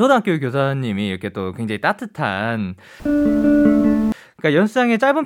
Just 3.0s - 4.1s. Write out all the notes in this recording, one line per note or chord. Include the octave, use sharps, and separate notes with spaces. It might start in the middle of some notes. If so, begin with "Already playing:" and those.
D4
A3
D4
A3
A3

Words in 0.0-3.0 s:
초등학교 교사님이 이렇게 또 굉장히 따뜻한